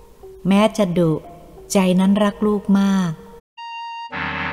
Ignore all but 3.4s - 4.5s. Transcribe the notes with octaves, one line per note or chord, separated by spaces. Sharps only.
A#5
E2 D#3 F#3 G3 C4 D4